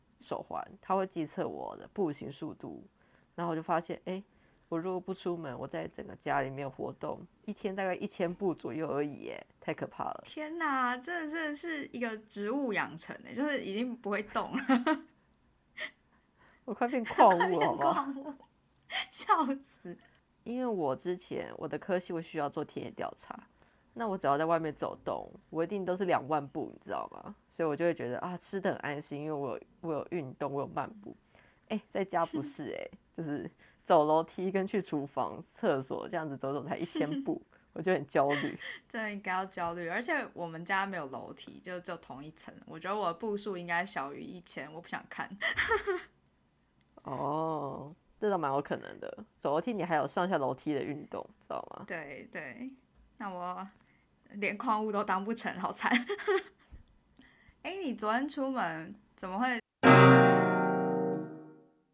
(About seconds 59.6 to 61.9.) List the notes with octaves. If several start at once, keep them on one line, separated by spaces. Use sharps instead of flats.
C3 D#3 F#3 A#3 C4